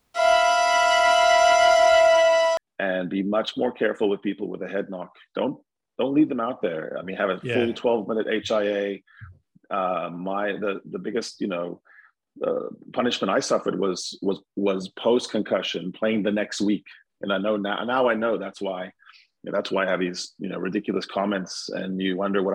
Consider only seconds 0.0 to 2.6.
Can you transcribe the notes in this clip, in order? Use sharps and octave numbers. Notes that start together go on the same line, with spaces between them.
E5 F5 B5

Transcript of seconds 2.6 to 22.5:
and be much more careful with people with a head knock. Don't don't leave them out there. I mean, have a yeah. full 12 minute HIA. Uh, my the the biggest you know uh, punishment I suffered was was was post concussion playing the next week, and I know now now I know that's why. You know, that's why I have these, you know, ridiculous comments, and you wonder what